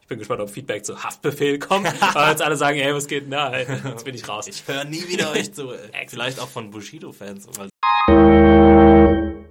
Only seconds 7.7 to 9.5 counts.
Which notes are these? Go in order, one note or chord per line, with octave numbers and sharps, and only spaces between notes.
G#5 A#5 C6 D#6
D#2 G#3 E4 A#4 C#5 G5